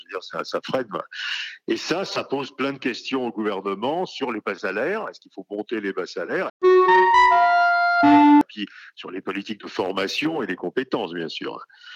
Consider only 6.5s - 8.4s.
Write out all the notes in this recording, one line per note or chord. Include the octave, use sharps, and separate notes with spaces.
F#4
A#5
B5
F5
D4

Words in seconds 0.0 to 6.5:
Je veux dire, ça, ça freine. Et ça, ça pose plein de questions au gouvernement sur les bas salaires. Est-ce qu'il faut monter les bas salaires?